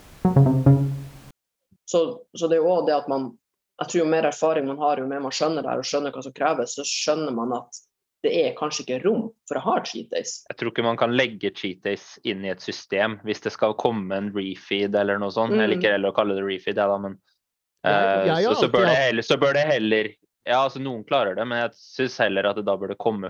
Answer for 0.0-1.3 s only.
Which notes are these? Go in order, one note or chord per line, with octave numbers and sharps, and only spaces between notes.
F#3
C#3
C3
C#3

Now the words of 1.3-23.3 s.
Så, så det er jo også det at man jeg tror Jo mer erfaring man har, jo mer man skjønner det her og skjønner hva som kreves, så skjønner man at det er kanskje ikke rom for å ha cheat days. Jeg tror ikke man kan legge cheat days inn i et system hvis det skal komme en refeed eller noe sånt. Jeg Mm. liker heller å kalle det refeed, jeg da, men uh, ja, ja, har så, så, bør det heller, så bør det heller Ja, altså noen klarer det, men jeg syns heller at det da bør det komme